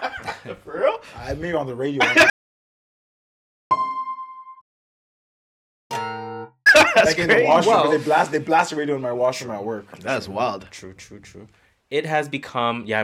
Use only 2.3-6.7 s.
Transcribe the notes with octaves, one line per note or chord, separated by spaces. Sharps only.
C6
A2 F3 A#4